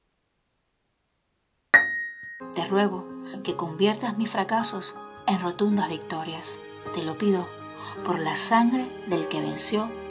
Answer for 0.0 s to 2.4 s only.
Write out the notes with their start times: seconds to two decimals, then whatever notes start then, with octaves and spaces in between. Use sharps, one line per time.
1.74 A#6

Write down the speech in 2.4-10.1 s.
Te ruego que conviertas mis fracasos en rotundas victorias. Te lo pido por la sangre del que venció